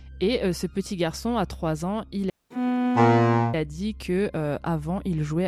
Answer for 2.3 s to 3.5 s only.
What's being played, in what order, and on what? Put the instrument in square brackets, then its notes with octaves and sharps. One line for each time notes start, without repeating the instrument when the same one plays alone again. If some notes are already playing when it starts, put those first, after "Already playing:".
[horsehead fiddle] B3
[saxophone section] A#2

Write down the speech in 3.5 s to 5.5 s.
a dit que euh, avant, il jouait